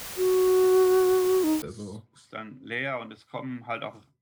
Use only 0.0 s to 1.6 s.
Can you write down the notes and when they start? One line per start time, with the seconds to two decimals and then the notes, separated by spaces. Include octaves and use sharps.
0.17 F#4
1.44 D#4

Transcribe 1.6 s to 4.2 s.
Also. Es ist dann leer und es kommen halt auch